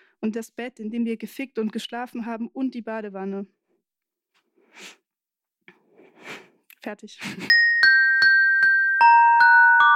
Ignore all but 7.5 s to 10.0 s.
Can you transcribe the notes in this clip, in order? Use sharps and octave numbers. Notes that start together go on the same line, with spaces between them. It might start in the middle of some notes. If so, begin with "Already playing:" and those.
Already playing: A#6
G6
G6
G6
A#5
F#6
D6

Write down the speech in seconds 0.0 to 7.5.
und das Bett, in dem wir gefickt und geschlafen haben, und die Badewanne. Fertig.